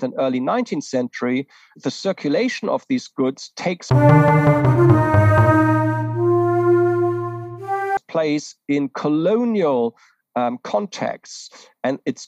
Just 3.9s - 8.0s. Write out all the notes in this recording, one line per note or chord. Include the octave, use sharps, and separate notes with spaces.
C3 D4
D#3
D#3
D3
C3 D#4
F4
A#2 D#4
G#2
A#2
F4
G4